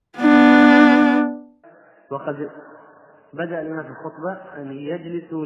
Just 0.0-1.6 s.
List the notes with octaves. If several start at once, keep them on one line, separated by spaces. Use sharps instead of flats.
B3 D4